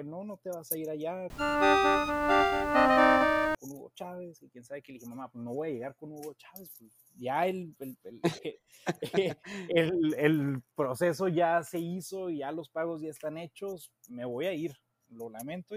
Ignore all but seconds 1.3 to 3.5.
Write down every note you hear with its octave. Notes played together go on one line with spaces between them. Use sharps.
D4 F6
G4 D#6
D4
D4
G4 F5
D4
C4 D#5
D#5
D#4 D5
D#4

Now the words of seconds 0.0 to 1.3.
no, no te vas a ir allá